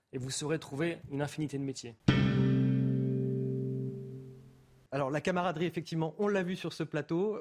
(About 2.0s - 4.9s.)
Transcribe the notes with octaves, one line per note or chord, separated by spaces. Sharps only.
C3 G3 A3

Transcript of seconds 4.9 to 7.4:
Alors la camaraderie, effectivement, on l'a vu sur ce plateau.